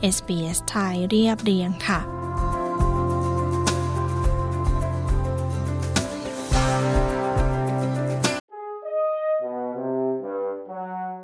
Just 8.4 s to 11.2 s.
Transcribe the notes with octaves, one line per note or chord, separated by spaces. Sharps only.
G#4
D#5
B2
C3
G2
F#3